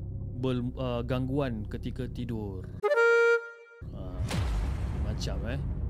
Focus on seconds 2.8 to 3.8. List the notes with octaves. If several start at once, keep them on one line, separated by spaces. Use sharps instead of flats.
G#4
D5
A#4